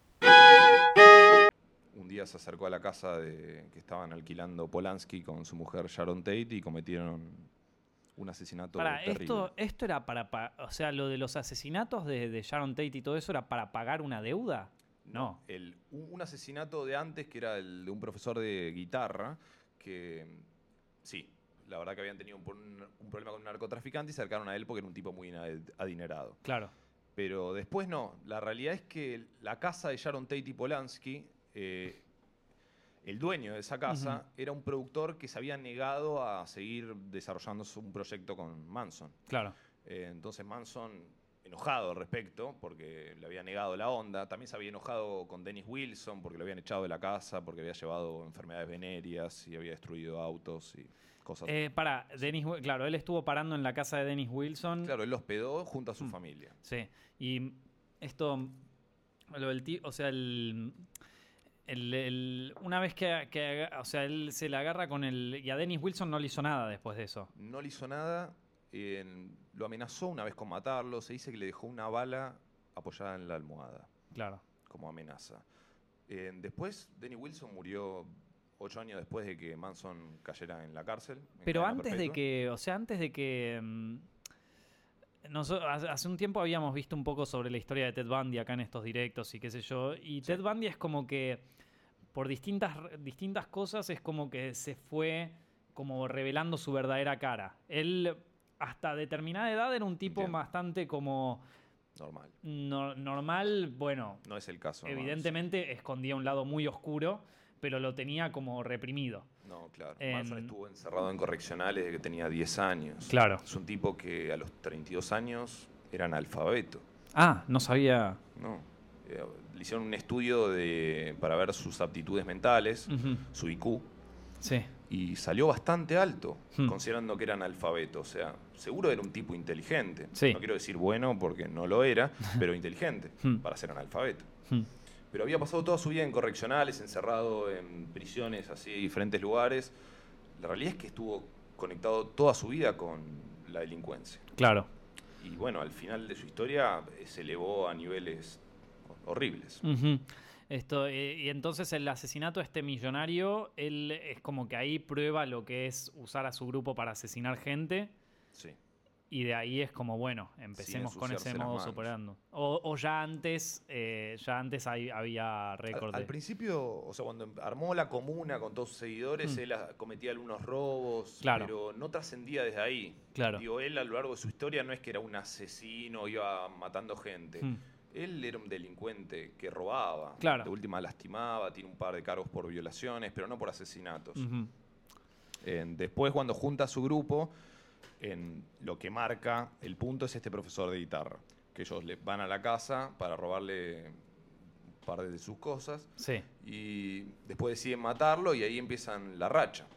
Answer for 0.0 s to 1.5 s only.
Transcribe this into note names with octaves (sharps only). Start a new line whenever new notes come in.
B4 G#5
G#4 D#5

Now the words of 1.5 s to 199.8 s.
un día se acercó a la casa de, que estaban alquilando Polanski con su mujer Sharon Tate y cometieron un asesinato Para, terrible. esto, esto era para, pa- o sea, lo de los asesinatos de, de Sharon Tate y todo eso era para pagar una deuda. No. El- un, asesinato de antes que era el de un profesor de guitarra que, sí, la verdad que habían tenido un, problema con un narcotraficante y se acercaron a él porque era un tipo muy adinerado. Claro. Pero después no. La realidad es que la casa de Sharon Tate y Polanski, eh, el dueño de esa casa era un productor que se había negado a seguir desarrollando un proyecto con Manson. Claro. Eh, entonces Manson, enojado al respecto, porque le había negado la onda, también se había enojado con Dennis Wilson, porque lo habían echado de la casa, porque había llevado enfermedades venéreas y había destruido autos y cosas. Eh, para, Dennis, claro, él estuvo parando en la casa de Dennis Wilson. claro, él los hospedó junto a su familia. Sí. Y esto, lo del ti- o sea, el, el- el- una vez que, o sea, él se la agarra con el, y a Dennis Wilson no le hizo nada después de eso. No le hizo nada, eh, lo amenazó una vez con matarlo, se dice que le dejó una bala apoyada en la almohada Claro. como amenaza. Eh, después, Dennis Wilson murió ocho años después de que Manson cayera en la cárcel. en Pero antes de que, o sea, antes de que... mm, hace un tiempo habíamos visto un poco sobre la historia de Ted Bundy acá en estos directos y qué sé yo. Y Ted Bundy es como que por distintas, distintas cosas es como que se fue como revelando su verdadera cara. Él hasta determinada edad era un tipo Entiendo. bastante como Normal. no- normal, bueno, No es el caso. ¿no? evidentemente escondía un lado muy oscuro, pero lo tenía como reprimido. No, claro. En- Manson estuvo encerrado en correccionales desde que tenía 10 años. Claro. Es un tipo que a los 32 años era analfabeto. Ah, no sabía. No. Eh, le hicieron un estudio de, para ver sus aptitudes mentales, su IQ, Sí. Y salió bastante alto, Hmm. considerando que era analfabeto. O sea, seguro era un tipo inteligente. Sí. No quiero decir bueno porque no lo era, pero inteligente Hmm. para ser analfabeto. Hmm. Pero había pasado toda su vida en correccionales, encerrado en prisiones, así, en diferentes lugares. La realidad es que estuvo conectado toda su vida con la delincuencia. Claro. Y bueno, al final de su historia eh, se elevó a niveles horribles. Ujú. Esto, eh, y entonces el asesinato de este millonario, él es como que ahí prueba lo que es usar a su grupo para asesinar gente. Sí. Y de ahí es como, bueno, empecemos con ese modo operando. O, o ya antes, eh, ya antes hay- había récord. al principio, o sea, cuando armó la comuna con todos sus seguidores, Mm. él cometía algunos robos, Claro. pero no trascendía desde ahí. Claro. Digo, él a lo largo de su historia no es que era un asesino, iba matando gente. Mm. Él era un delincuente que robaba. Claro. De última lastimaba, tiene un par de cargos por violaciones, pero no por asesinatos. Después, cuando junta a su grupo, en lo que marca el punto es este profesor de guitarra. Que ellos le van a la casa para robarle un par de sus cosas Sí. y después deciden matarlo y ahí empiezan la racha.